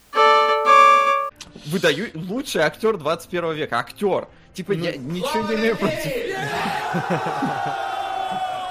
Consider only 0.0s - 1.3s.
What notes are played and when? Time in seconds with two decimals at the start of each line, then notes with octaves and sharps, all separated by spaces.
0.14 A4 D5
0.66 C#5 D6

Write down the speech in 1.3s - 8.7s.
выдаю лучший актер 21 века. Актер. Типа, ну, я ничего не имею против.